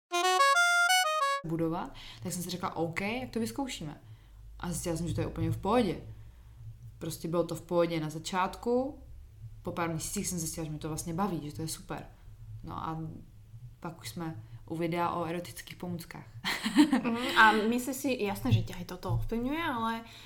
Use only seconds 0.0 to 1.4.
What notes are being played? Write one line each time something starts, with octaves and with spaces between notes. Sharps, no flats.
F4
F#4
C#5
F5
F#5
D#5
C#5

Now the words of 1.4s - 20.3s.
budovat, tak jsem si řekla, OK, jak to vyzkoušíme. A zjistila jsem, že to je úplně v pohodě. Prostě bylo to v pohodě na začátku, po pár měsících jsem zjistila, že mi to vlastně baví, že to je super. No a pak už jsme u videa o erotických pomůckách. mm, a myslíš si, jasné, že ťa aj toto ovplyvňuje, ale